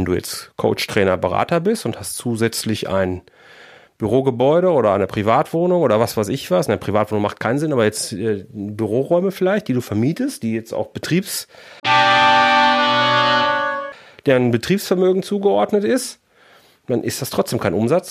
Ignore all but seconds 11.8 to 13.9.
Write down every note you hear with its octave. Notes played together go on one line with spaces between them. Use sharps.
B2 D4 G5 A5 D6
C#5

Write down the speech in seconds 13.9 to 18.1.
deren Betriebsvermögen zugeordnet ist, dann ist das trotzdem kein Umsatz,